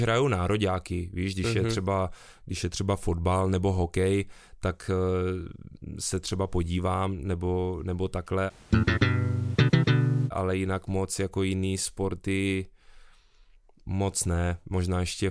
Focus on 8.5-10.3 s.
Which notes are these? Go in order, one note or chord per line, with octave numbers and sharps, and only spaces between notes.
F2 A2
F2 A2
G2 B2
B2 D3
C3 E3
B2 D3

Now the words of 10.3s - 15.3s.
ale jinak moc jako jiný sporty moc ne, možná ještě